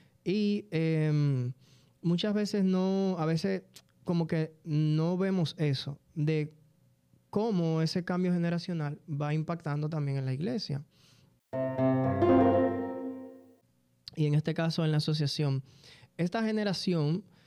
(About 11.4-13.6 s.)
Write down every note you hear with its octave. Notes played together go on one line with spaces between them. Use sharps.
C3
C3
G2
F4
C4
A#4
C4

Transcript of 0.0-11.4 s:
Y em, muchas veces no, a veces como que no vemos eso, de cómo ese cambio generacional va impactando también en la iglesia